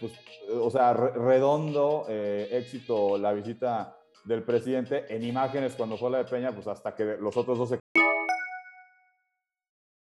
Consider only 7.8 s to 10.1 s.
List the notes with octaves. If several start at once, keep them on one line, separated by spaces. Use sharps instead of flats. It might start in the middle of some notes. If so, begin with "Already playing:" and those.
E4 G#4 D5 C#7
F#5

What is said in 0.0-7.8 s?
pues, o sea, redondo, eh, éxito la visita del presidente. En imágenes cuando fue la de Peña, pues hasta que los otros dos se